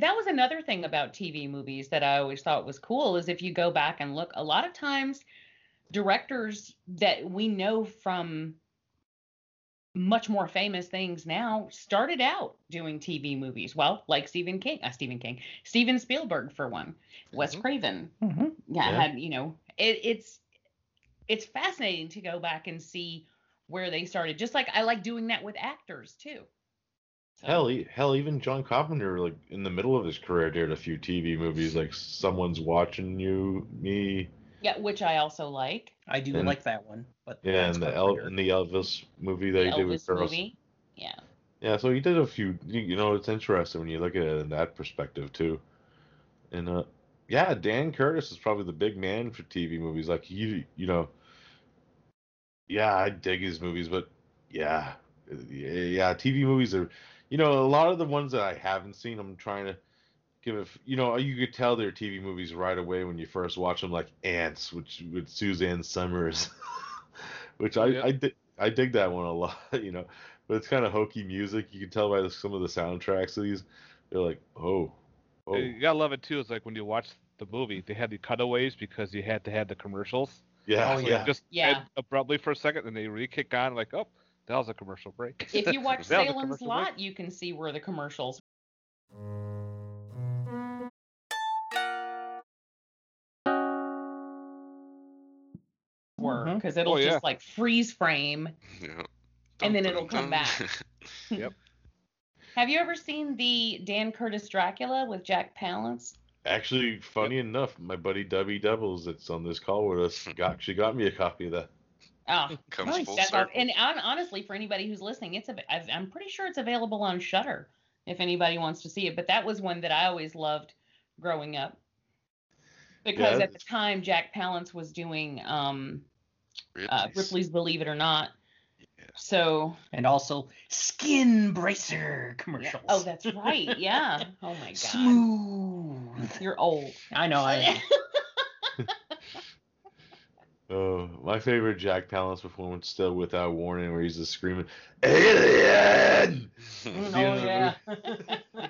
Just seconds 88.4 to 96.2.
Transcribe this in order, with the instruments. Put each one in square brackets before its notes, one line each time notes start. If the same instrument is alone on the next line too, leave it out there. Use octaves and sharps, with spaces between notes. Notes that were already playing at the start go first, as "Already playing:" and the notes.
[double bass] G#2
B2
B3
[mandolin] A5
A#3 F4 F#5
[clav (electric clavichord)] C#4 F#4 D#5 G5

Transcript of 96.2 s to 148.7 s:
were Mhm. because it'll Oh, yeah. just like freeze frame. Yeah. And then it'll come back. Yep. Have you ever seen the Dan Curtis Dracula with Jack Palance? Actually, funny enough, my buddy Debbie Devils that's on this call with us got she got me a copy of that. Oh, Comes nice. full That's all- circle. and honestly, for anybody who's listening, it's a, I've- I'm pretty sure it's available on Shudder if anybody wants to see it. But that was one that I always loved growing up because Yeah. at the time Jack Palance was doing um, uh, Ripley's. Ripley's Believe It or Not. Yeah. So And also skin bracer commercials. oh, that's right. Yeah. Oh my god. smooth. You're old. I know. I Oh, my favorite Jack Palance performance still without warning, where he's just screaming, "Alien!" oh Yeah.